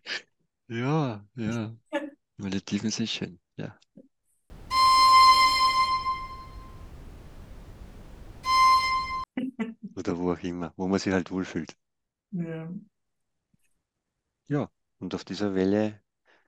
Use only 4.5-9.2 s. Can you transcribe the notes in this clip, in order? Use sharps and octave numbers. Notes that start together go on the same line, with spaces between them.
C6
C6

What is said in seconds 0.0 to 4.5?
Ja, ja. Malediven sind schön, ja.